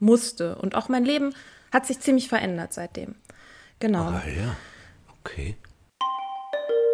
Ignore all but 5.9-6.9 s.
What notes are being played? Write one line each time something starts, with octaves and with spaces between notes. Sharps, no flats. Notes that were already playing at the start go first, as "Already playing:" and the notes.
G5 C6
G5
G5
D5
A#4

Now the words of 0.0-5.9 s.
musste. Und auch mein Leben hat sich ziemlich verändert seitdem. Genau. Ah ja, okay.